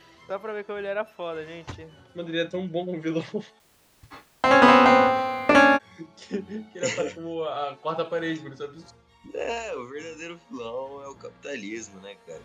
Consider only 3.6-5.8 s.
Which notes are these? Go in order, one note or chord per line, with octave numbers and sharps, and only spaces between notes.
C4
C#4
B3
C4
C4
D4
C#4